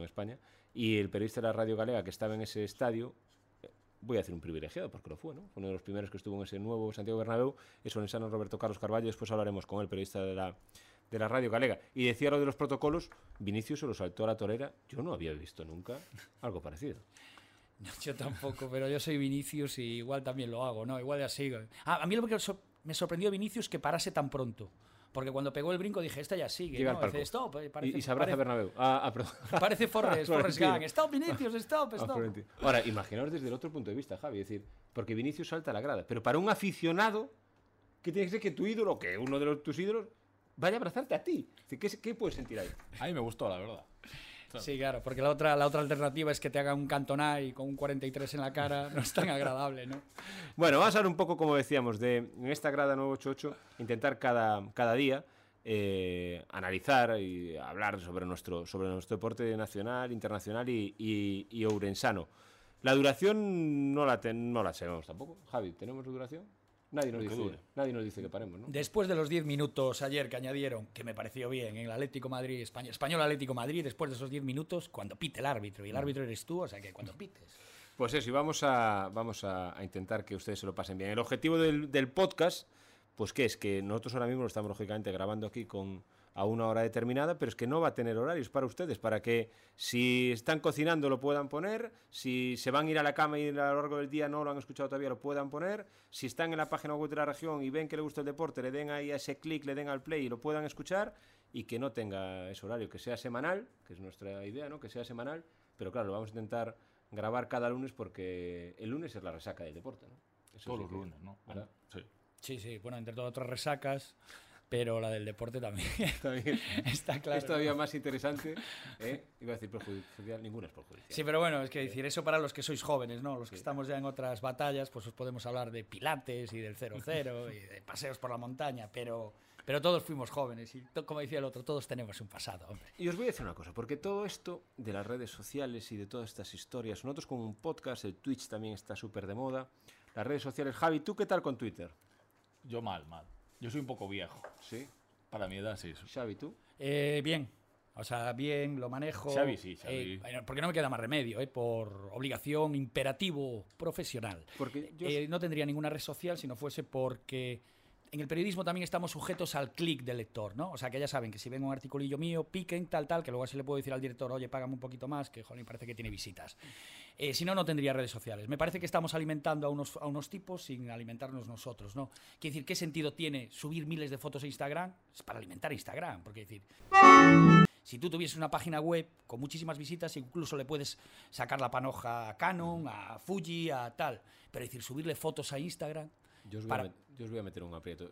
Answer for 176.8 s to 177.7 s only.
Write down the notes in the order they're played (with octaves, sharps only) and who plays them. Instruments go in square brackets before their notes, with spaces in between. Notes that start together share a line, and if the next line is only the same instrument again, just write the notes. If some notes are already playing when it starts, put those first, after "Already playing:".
[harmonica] G4
[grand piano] C#4 [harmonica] F#4 A4
[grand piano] E3
E3
[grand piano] G3 [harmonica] A4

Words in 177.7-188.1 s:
si tú tuvieses una página web con muchísimas visitas, incluso le puedes sacar la panoja a Canon, a Fuji, a tal. Pero es decir, subirle fotos a Instagram... Yo os, voy para- a met- yo os voy a meter un aprieto.